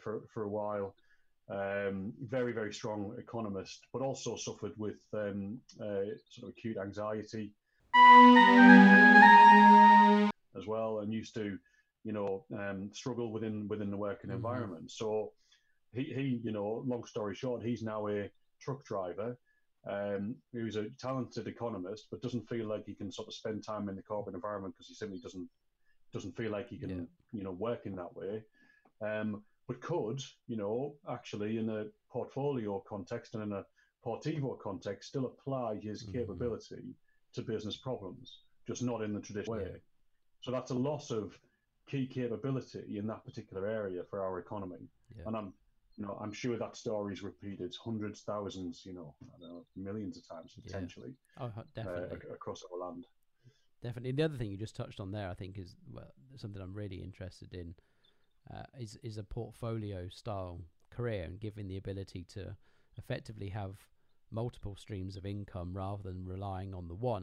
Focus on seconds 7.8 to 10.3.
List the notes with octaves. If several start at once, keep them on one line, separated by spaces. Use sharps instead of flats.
B3 B5
G3 A#5
G5
G#5
G#3 G#5
G#5
A#5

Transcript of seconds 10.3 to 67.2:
as well, and used to, you know, um, struggle within within the working mm-hmm. environment. So he, he, you know, long story short, he's now a truck driver. Um, who's a talented economist, but doesn't feel like he can sort of spend time in the corporate environment because he simply doesn't doesn't feel like he can, yeah. you know, work in that way. Um, but could, you know, actually in a portfolio context and in a Portivo context, still apply his mm-hmm. capability to business problems, just not in the traditional way. So that's a loss of key capability in that particular area for our economy. Yeah. And I'm, you know, I'm sure that story is repeated hundreds, thousands, you know, know millions of times potentially. Yeah. Oh, definitely uh, across our land. Definitely. The other thing you just touched on there, I think, is well, something I'm really interested in uh, is is a portfolio style career and giving the ability to effectively have multiple streams of income rather than relying on the one.